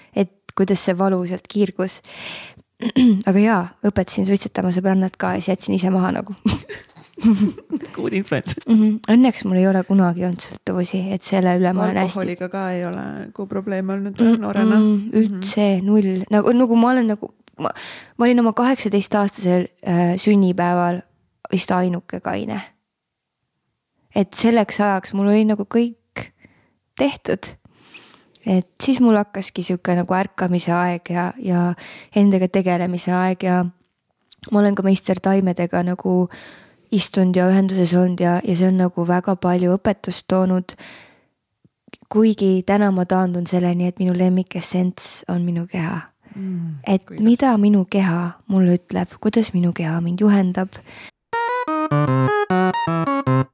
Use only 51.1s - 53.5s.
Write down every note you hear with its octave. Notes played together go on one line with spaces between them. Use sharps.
A#4
B4
D#4
D3
C3
G#4
F#3
A#5
E3
C#4
C3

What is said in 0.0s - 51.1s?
kuidas see valu sealt kiirgus. aga jaa, õpetasin suitsetama sõbrannat ka ja siis jätsin ise maha nagu Good influence mm. -hmm. Õnneks mul ei ole kunagi olnud sõltuvusi, et selle üle ma olen hästi. alkoholiga ka ei ole nagu probleeme olnud mm -hmm. noorena mm. -hmm. üldse null, nagu, nagu ma olen nagu, ma, ma olin oma kaheksateistaastasel äh, sünnipäeval vist ainuke kaine. et selleks ajaks mul oli nagu kõik tehtud et siis mul hakkaski sihuke nagu ärkamise aeg ja, ja endaga tegelemise aeg ja ma olen ka meister taimedega nagu istunud ja ühenduses olnud ja, ja see on nagu väga palju õpetust toonud. kuigi täna ma taandun selleni, et minu lemmikessents on minu keha mm,. et kuidas? mida minu keha mulle ütleb, kuidas minu keha mind juhendab